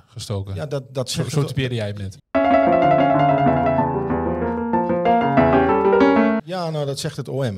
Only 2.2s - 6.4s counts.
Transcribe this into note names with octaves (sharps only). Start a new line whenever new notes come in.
C#4 E5
F5
C#4 E5
F3 F5
E5
D3 F5
E5
C#4 F5
D3 E5
F5
C#3 E5
F5
E2 E5
F5
C#3 E5
E2 A5
G3
E2
F3
A#3
A#3
F3 A5
F3
A#3 F5
C#3 F5
E2 E5
C#4 G4
G3 A4
G3
A#4
C#4
A3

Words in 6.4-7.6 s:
Ja, nou dat zegt het OM.